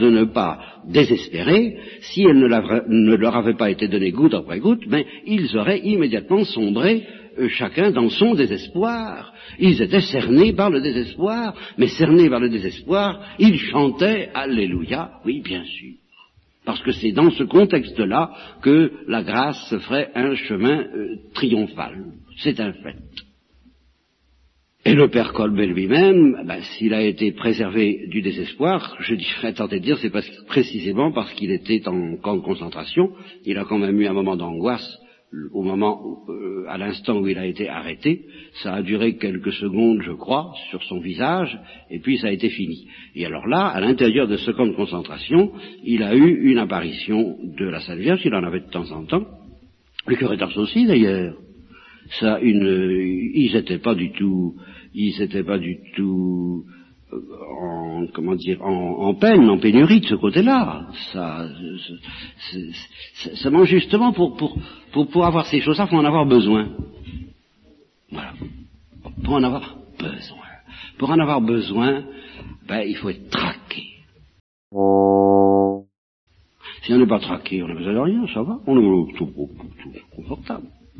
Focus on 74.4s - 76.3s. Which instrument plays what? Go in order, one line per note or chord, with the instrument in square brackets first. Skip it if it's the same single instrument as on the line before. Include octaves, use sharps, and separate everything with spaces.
[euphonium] G2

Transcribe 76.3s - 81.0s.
Si on n'est pas traqué, on n'a besoin de rien, ça va. On est tout, tout, tout confortable.